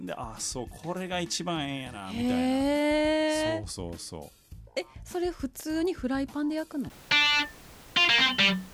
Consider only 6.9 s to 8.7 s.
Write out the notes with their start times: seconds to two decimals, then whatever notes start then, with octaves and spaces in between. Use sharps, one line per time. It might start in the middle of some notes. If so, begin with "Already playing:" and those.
7.12 D4
7.97 F4
8.10 A#3
8.18 C4
8.40 G3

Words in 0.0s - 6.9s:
であそうこれが一番ええんやなみたいへなえそうそうそう。えそれ普通にフライパンで焼くの？